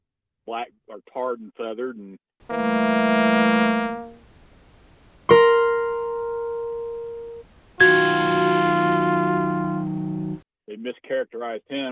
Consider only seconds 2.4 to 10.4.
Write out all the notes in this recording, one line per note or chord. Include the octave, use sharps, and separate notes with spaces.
E3 G3 A3 A#3
A#4 C6
D#3 F#3 F4 F#4 G#6